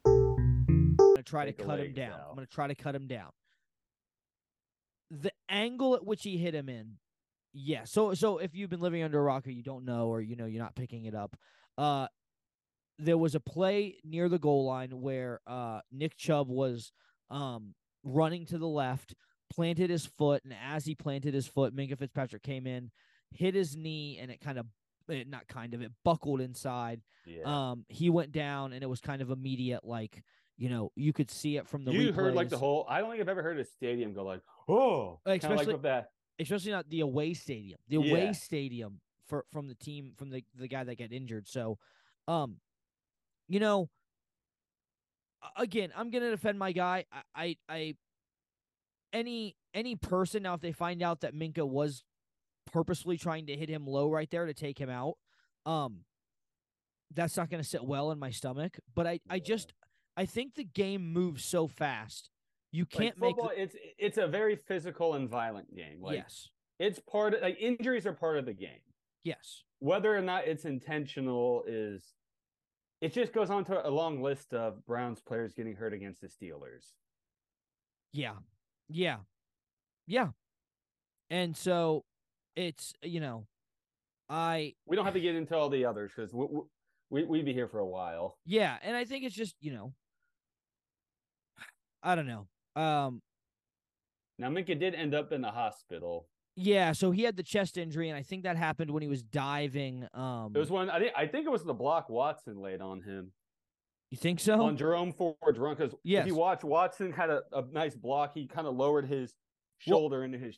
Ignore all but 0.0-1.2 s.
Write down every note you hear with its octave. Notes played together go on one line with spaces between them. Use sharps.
C2 B2 G4 A4
C2 B2
E2 C#3 E3
G4 A4